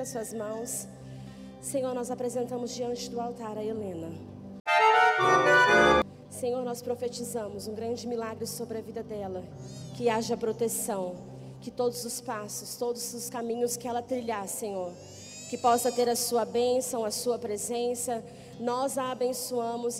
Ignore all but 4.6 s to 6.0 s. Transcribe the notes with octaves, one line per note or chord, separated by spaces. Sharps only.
D#5 F5 G5 A5
A4 A#5
A#4 F#5
D#2 C3 F#4 D6
B4 D5 F#6
D2 F3 A#3 G#4 D6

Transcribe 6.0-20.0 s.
Senhor, nós profetizamos um grande milagre sobre a vida dela, que haja proteção, que todos os passos, todos os caminhos que ela trilhar, Senhor, que possa ter a sua bênção, a sua presença. Nós a abençoamos